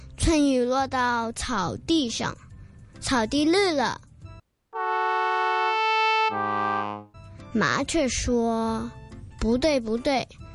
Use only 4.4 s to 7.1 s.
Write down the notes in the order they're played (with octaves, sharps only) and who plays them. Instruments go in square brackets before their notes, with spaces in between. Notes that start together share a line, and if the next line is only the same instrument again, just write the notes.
[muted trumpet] F#4 [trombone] A4
[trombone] G#2 [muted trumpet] G4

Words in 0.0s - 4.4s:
春雨落到草地上，草地绿了。